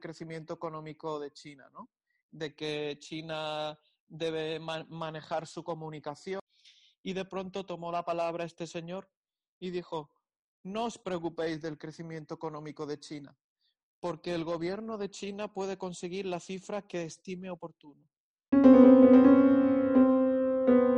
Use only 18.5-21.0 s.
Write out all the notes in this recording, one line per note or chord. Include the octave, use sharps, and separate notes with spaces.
C#4
C4
B3
C4
B3
C4
C#4
C4
B3